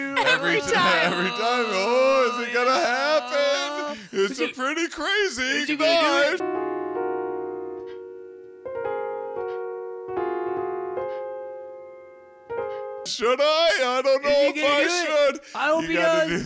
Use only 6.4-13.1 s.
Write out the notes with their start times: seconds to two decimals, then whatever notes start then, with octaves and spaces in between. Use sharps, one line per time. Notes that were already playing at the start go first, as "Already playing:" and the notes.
Already playing: D#4 F4 F#4
6.55 F4 G#4
6.95 F#4 A#4
8.65 C5
8.75 A#4
8.84 G#4 C5
9.36 F#4 A#4
10.08 F#4
10.16 F4 G#4
10.46 F#4
10.57 F4 G#4
10.97 G#4 C5
12.50 A#4
12.57 G#4 C5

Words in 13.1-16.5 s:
Should I? I don't know if I should. I hope you he gotta does.